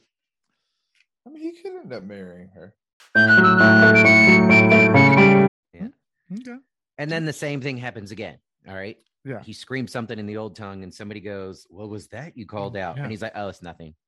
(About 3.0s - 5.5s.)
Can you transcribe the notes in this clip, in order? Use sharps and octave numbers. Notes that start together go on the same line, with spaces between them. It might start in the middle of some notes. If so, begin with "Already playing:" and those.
A2 G6
F#6
F#3
E6
A2 F#6
A3
D7
A2 C#7
F#3
A2 D7
A3 D7
C#3 C#7
C#7
G3 D7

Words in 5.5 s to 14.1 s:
Yeah. okay. And then the same thing happens again. All right. Yeah. He screams something in the old tongue, and somebody goes, What was that you called out? Yeah. And he's like, Oh, it's nothing.